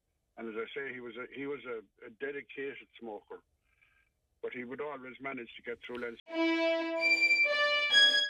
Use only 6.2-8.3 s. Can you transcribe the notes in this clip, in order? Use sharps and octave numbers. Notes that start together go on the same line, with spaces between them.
E4
D7
D5
G#6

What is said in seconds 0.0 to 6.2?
And as I say, he was a, he was a, a dedicated smoker. But he would always manage to get through Lent.